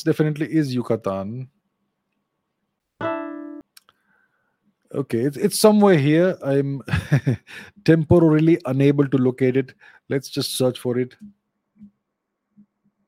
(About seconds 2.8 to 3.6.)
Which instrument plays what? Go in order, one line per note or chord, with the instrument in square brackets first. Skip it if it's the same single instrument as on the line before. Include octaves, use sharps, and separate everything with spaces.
[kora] D4 E4 E5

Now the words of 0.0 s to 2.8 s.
definitely is Yucatan.